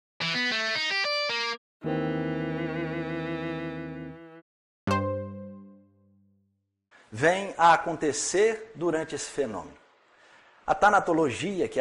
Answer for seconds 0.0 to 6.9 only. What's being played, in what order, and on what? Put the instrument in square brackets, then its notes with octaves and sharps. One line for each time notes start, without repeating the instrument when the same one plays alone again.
[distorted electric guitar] E3
B3
A3
D#4
G4
D5
A#3
[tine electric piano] D#2 D#3 C4 [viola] E3
[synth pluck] G2 C5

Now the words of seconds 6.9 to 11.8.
vem a acontecer durante esse fenômeno. A tanatologia, que